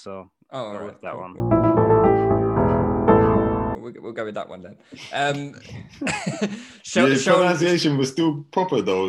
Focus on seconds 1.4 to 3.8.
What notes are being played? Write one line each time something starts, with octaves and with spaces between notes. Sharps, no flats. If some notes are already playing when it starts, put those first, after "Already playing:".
Already playing: A#1 A#2
A1 E4
E4
A1 A4
A4
A1 G4
A1
E1
E1
A1 A4
A1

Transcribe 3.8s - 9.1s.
We'll, we'll go with that one then. Um, Yeah, show, the show, pronunciation was still proper though.